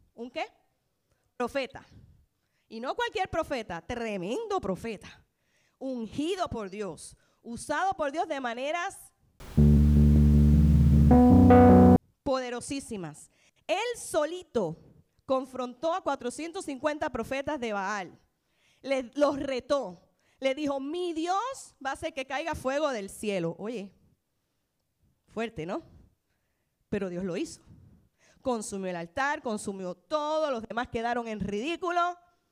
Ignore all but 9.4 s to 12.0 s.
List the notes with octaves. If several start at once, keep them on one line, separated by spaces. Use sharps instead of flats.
D2
D2
D2
D2
D2
E3
C3
D2
B3
F#2
B3
F#3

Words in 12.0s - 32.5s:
poderosísimas. Él solito confrontó a 450 profetas de Baal. los retó. Le dijo, mi Dios va a hacer que caiga fuego del cielo. Oye, Fuerte, ¿no? Pero Dios lo hizo. Consumió el altar, consumió todo, los demás quedaron en ridículo.